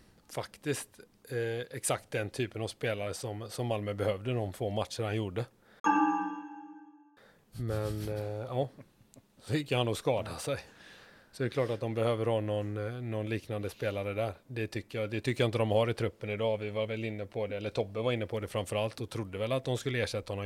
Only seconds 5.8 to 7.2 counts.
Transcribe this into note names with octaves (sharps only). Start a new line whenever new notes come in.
D4 D#4 B5 D6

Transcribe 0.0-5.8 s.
faktiskt, eh, exakt den typen av spelare som, som Malmö behövde de få matcher han gjorde.